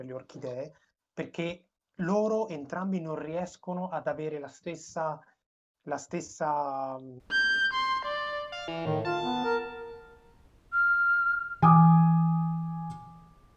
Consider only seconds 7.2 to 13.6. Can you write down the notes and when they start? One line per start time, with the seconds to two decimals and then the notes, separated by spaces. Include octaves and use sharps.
7.31 G6
7.73 C6
8.05 D5
8.52 F5
8.68 E3
8.85 A2 D#3
9.05 F4 A5
9.24 B3
9.44 A#4
10.73 F6
11.62 E3 G#5 D6 D#6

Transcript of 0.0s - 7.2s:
le orchidee, perché loro entrambi non riescono ad avere la stessa, la stessa,